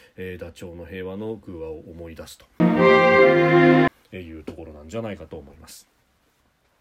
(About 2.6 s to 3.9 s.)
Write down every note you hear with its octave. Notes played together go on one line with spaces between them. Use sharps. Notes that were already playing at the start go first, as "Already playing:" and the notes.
Already playing: F3 A#3 D#4
G4 C5
D#3 C4 F4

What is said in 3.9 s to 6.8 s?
というところなんじゃないかと思います。